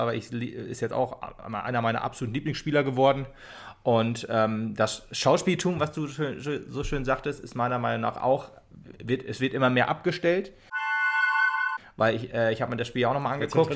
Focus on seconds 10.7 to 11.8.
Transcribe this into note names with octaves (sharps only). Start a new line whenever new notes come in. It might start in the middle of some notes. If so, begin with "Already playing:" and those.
A5 C6 C#6 F#6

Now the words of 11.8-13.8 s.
weil ich, äh, ich habe mir das Spiel auch nochmal angeguckt.